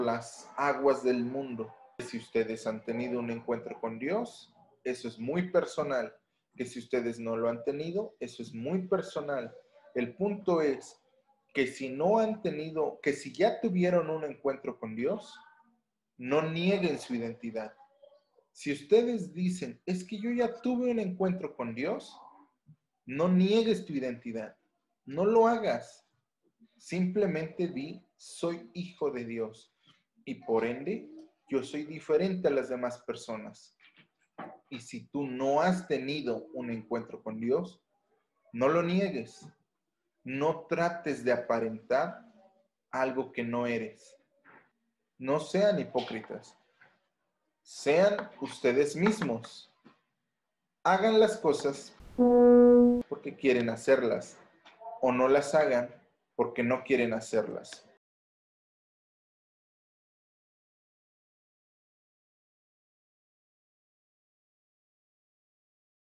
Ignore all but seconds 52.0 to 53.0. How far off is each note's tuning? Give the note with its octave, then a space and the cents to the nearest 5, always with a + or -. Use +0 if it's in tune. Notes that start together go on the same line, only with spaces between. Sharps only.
B3 -30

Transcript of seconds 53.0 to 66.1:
porque quieren hacerlas o no las hagan porque no quieren hacerlas.